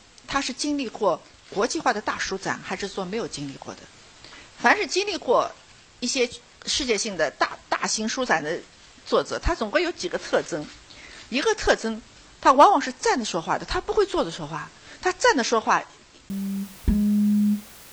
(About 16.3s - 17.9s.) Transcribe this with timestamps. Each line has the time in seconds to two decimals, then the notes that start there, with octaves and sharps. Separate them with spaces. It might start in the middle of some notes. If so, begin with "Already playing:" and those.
Already playing: G3
16.88 G#3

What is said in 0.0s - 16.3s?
他是经历过国际化的大书展，还是说没有经历过的。凡是经历过一些世界性的大大型书展的作者，他总归有几个特征。一个特征，他往往是站着说话的，他不会坐着说话。他站着说话，